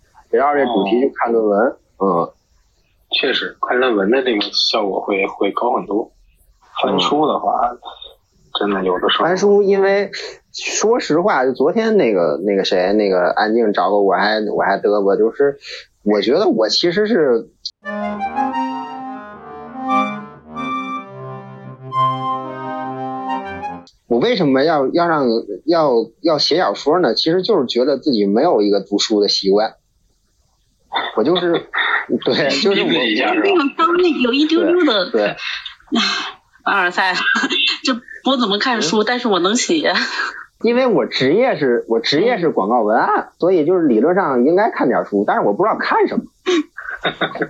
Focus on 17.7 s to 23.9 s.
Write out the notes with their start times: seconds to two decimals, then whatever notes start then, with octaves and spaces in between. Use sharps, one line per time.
17.84 G#3 D5
18.01 D#2 F5
18.18 D#2 G5
18.35 C4 G#5
18.52 C4 A#5
18.69 D3
18.86 C4
19.04 G#3
19.21 D#2
19.37 D3
19.54 D#2
19.71 C4
19.88 G#3 D6
20.05 D3
20.22 D#2
20.39 D#2
20.56 C4 D6
20.74 G3
20.91 G3
21.07 C3
21.24 G3
21.40 C3
21.59 C3
21.75 C3
21.91 C3 C6
22.09 C4
22.25 C3
22.43 D#4
22.60 C4
22.77 C3
22.94 C4
23.11 G3
23.28 G3 A#5
23.44 F2 G5
23.61 F2 G#5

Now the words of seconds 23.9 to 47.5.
我为什么要要让要要写小说呢？其实就是觉得自己没有一个读书的习惯，我就是对，就是我那个刚那有一丢丢的对凡尔赛，就不怎么看书，但是我能写。因为我职业是我职业是广告文案，所以就是理论上应该看点书，但是我不知道看什么。